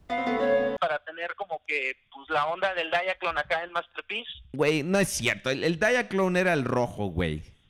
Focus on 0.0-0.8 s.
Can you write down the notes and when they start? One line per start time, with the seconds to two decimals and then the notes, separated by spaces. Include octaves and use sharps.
0.09 B3 F5
0.18 C4
0.26 A3 B3
0.40 B3 C#4 C#5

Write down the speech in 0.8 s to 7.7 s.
para tener como que pues la onda del Diaclone acá en Masterpiece. Güey, no es cierto. El, el Diaclone era el rojo, güey.